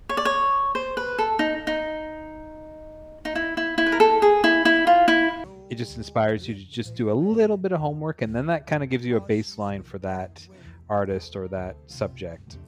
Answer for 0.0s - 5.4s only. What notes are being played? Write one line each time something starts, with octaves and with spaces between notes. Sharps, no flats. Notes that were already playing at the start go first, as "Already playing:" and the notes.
C#5
D5
C#5
C5
B4
A4
D#4
D#4
D#4
E4
E4
E4
B4
A#4
A4
G#4
E4
E4
F4
E4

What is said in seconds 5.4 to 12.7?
it just inspires you to just do a little bit of homework and then that kind of gives you a baseline for that artist or that subject.